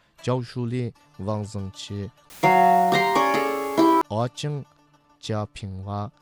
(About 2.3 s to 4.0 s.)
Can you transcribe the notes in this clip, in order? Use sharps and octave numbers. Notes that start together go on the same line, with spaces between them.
F#3 F5
G4 A#5 C6
C#4 C#5 D5
G#4 A4
E4 G4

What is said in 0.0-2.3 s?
жау шули ваңзыңчи